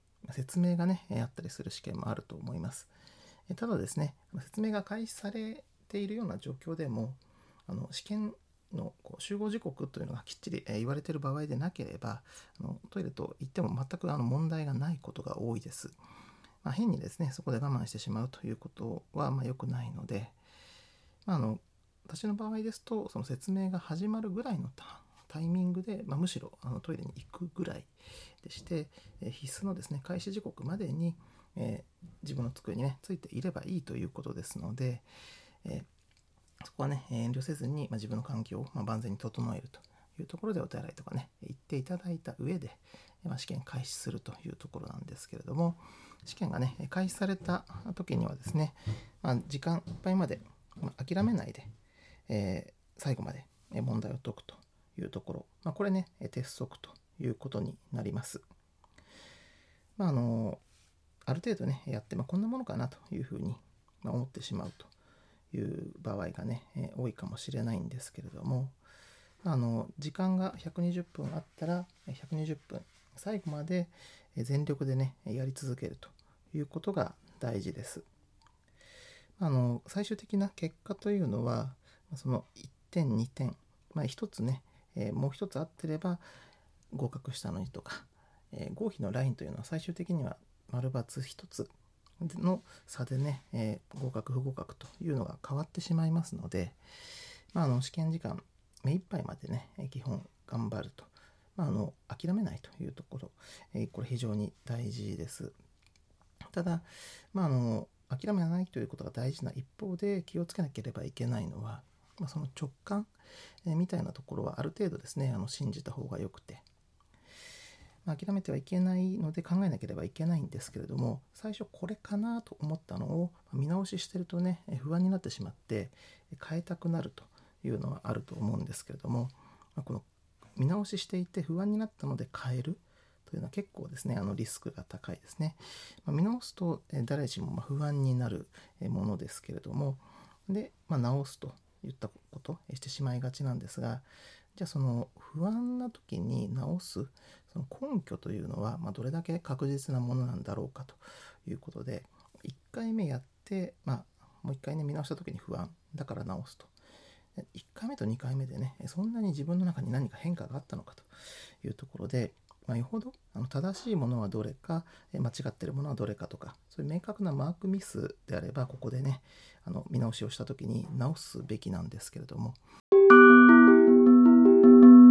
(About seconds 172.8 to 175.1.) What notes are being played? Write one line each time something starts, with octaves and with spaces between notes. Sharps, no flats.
G4
B3 D6 F#6
B3
E4
G4
B3
B3
E4
G4
B3
B3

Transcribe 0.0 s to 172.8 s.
説明がね、あったりする試験もあると思います。ただですね、説明が開始されているような状況でも、あの試験のこう集合時刻というのがきっちり言われている場合でなければ、あのトイレと言っても全くあの問題がないことが多いです。まあ、変にですね、そこで我慢してしまうということはま良くないので、まあ、あの私の場合ですと、その説明が始まるぐらいのタイミングで、まあ、むしろあのトイレに行くぐらいでして、え必須のですね、開始時刻までに、えー、自分の机にね、ついていればいいということですので、えー、そこはね、遠慮せずに、まあ、自分の環境を、ま万全に整えると。いうところでお手洗いとかね、行っていただいた上で、まあ、試験開始するというところなんですけれども、試験がね、開始された時にはですね、まあ、時間いっぱいまで、まあ、諦めないで、えー、最後まで問題を解くというところ、まあ、これね、鉄則ということになります。まあ、あの、ある程度ね、やって、まあ、こんなものかなというふうに思ってしまうという場合がね、え多いかもしれないんですけれども、あの時間が120分あったら120分 最後まで全力でねやり続けるということが大事です。あの最終的な結果というのは その1点2点、まあ、1つね、え、もう1つ合ってれば 合格したのにとか、え、合否のラインというのは最終的には 丸 ×1 つ の差でね、え、合格不合格というのが変わってしまいますので、まあ、あの試験時間目いっぱいまでね、基本頑張ると。まあ、あの、諦めないというところ、えこれ非常に大事です。ただ、まあ、あの、諦めないということが大事な一方で気をつけなければいけないのは、まあ、その直感、えみたいなところはある程度ですね、あの信じた方がよくて、まあ、諦めてはいけないので考えなければいけないんですけれども最初これかなと思ったのを見直ししてるとね不安になってしまって変えたくなるというのはあると思うんですけれども、まこの見直ししていて不安になったので変えるというのは結構ですね、あのリスクが高いですね。まあ、見直すと、え誰しもま不安になるものですけれども、で、まあ、直すといったことしてしまいがちなんですが、じゃあその不安な時に直すその根拠というのは、まあ、どれだけ確実なものなんだろうかということで、1回目やって、まあ、もう1回ね、見直した時に不安だから直すと 1回目と2回目でね、そんなに自分の中に何か変化があったのかと いうところで、まあ、よほどあの正しいものはどれか、間違ってるものはどれかとか、そういう明確なマークミスであれば、ここでね、あの見直しをした時に直すべきなんですけれども、